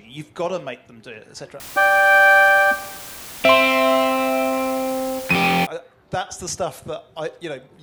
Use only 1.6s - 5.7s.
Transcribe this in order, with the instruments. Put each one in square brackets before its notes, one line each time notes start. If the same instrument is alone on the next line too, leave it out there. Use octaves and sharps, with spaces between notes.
[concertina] D5 G5
[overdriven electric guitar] C4 [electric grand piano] E5 C6
[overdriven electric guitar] F2 G4 [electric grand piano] D#7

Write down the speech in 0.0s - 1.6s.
You've got to make them do it, etc.